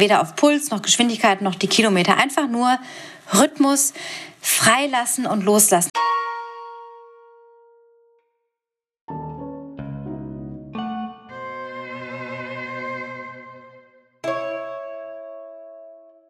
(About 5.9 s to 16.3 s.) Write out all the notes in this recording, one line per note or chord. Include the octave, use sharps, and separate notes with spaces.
A#4 A#5 C#6
D#1 A5
C#4 B4 C#5
C#2
B2 D#4 E4
A3 F#5 D6
B2 C5
E4 C#5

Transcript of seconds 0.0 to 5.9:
Weder auf Puls, noch Geschwindigkeit, noch die Kilometer. Einfach nur Rhythmus, freilassen und loslassen.